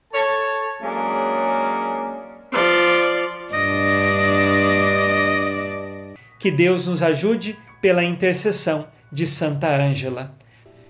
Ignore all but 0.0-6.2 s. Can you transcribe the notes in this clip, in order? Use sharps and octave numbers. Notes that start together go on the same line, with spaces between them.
A4 C#5 A5
F#3 G#3 A#3 C#4 D4 G#4
F3 D5
G2 D4 D5 D#5